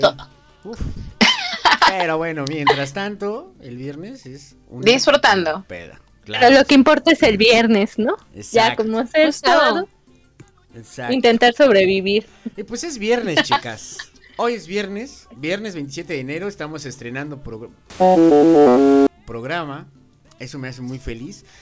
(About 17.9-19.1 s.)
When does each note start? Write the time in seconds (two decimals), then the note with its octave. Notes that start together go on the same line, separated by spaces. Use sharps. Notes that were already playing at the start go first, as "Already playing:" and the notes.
18.00 F#3
18.16 E3
18.31 D3
18.43 E3
18.55 D3
18.67 B2
18.77 C#3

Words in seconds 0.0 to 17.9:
Tonto. Uf. Pero bueno, mientras tanto, el viernes es una Disfrutando. peda. Pero Claro, lo que importa es el viernes, ¿no? Ya Exacto. como es el Justo. sábado, exacto. intentar sobrevivir. Y pues es viernes, chicas. Hoy es viernes, viernes 27 de enero, estamos estrenando pro-